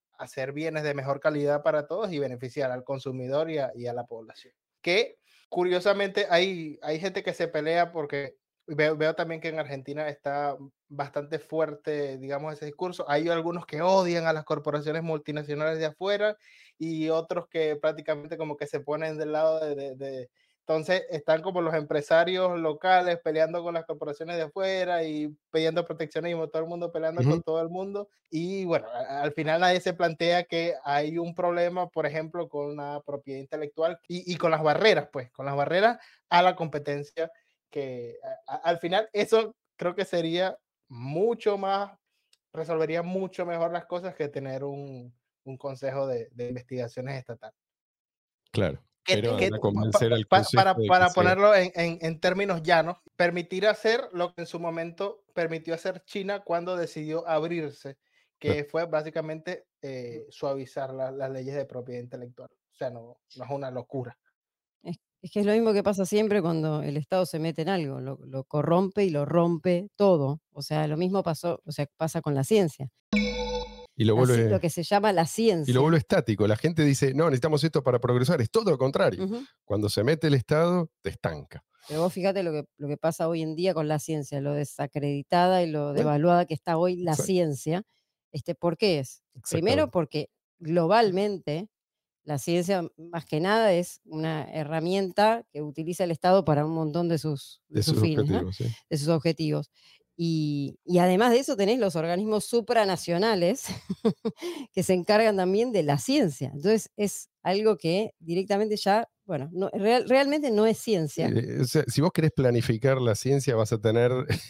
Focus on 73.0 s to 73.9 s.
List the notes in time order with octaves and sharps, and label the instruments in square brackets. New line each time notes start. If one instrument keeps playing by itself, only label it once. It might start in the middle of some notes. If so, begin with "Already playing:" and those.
[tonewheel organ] G1 B4 A5 [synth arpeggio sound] G#3 C#7